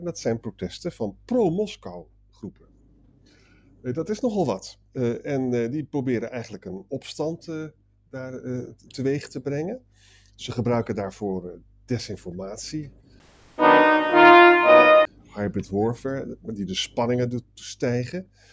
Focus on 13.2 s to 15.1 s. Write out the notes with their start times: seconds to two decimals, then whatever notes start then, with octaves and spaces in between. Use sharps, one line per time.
13.59 D#3 F#3 B3 D4 D#4
14.11 D#3 A#3 D#4 F4
14.64 A#2 F#3 B3 D#4 D#5